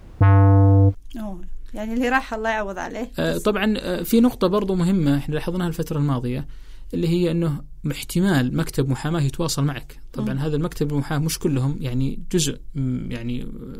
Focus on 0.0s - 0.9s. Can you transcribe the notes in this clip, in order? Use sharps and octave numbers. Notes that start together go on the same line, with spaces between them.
G2